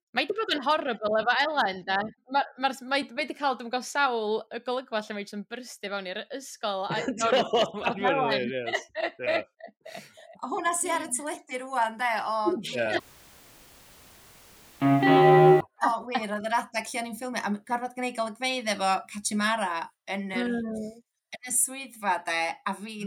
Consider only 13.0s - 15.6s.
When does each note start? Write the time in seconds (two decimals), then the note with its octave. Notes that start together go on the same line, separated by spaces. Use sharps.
14.82 C#3
15.03 D#3 F#4 G4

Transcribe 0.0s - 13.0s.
Mae wedi bod yn horrible efo Elen, da. Mae ma, ma, wedi cael dwi'n gael sawl y golygfa lle mae jyst byrstu fewn i'r ysgol. Hwna sy'n ar y teledu rwan, de, o, o